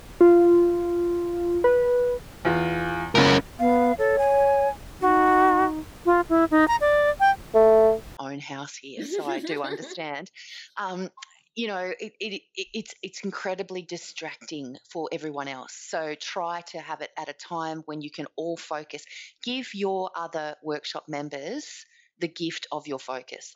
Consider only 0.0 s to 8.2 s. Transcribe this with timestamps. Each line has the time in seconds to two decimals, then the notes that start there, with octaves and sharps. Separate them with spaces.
0.21 F4
1.64 B4
2.45 E2 F4
3.15 F#1 C#2 C#4 A#4
3.59 B3 F5
3.98 A4 C#5
4.19 G#5
5.01 D#4 F#4
6.06 F4
6.29 E4
6.51 D#4
6.68 A#5
6.81 D5
7.20 G5
7.54 A3